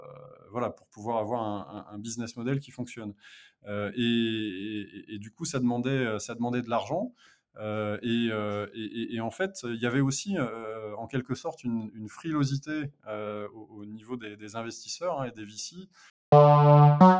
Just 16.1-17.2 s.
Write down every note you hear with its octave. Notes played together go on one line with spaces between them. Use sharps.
D3
F#3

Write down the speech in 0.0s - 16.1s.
voilà pour pouvoir avoir un, business model qui fonctionne. Et, du coup ça demandait ça demandait de l'argent. Euh, et, euh, en fait, il y avait aussi, euh, en quelque sorte, une, frilosité euh, au, au, niveau des, investisseurs hein, et des VC